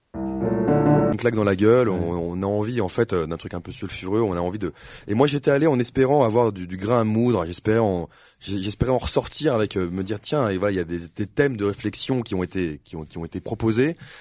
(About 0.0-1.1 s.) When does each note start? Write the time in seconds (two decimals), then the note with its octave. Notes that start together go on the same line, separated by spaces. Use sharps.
0.14 C2
0.40 A#2 F#3 A3
0.67 C2 D3
0.86 D3
0.94 A#2 F#3 A3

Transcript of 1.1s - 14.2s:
une claque dans la gueule. On, a envie, en fait, d'un truc un peu sulfureux. On a envie de. Et moi, j'étais allé en espérant avoir du, grain à moudre. J'espérais en, j'espérais en ressortir avec me dire tiens, et voilà, il y a des, des, thèmes de réflexion qui ont été, qui ont, qui ont été proposés.